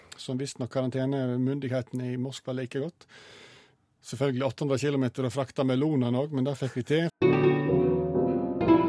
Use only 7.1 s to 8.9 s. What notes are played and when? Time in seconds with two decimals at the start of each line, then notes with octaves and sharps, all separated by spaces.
7.21 D3 F#3 B3 F#4
7.33 G4
7.43 F#4
7.68 E2 C#3 F#3
8.14 B2 G3 C4 F4
8.61 C2 C3 F3 F4
8.68 E4